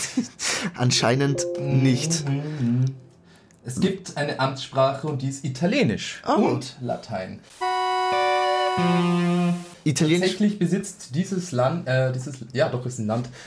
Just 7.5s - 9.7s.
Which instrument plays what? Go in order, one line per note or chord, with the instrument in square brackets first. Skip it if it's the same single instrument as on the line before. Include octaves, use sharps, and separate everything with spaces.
[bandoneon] F#4 B5
[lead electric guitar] D5
F3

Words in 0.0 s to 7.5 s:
Anscheinend nicht. Es gibt eine Amtssprache und die ist Italienisch Oh. und Latein.